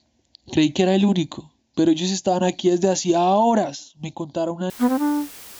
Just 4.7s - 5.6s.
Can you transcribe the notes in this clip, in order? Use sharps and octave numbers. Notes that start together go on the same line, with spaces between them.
B3
C4
D4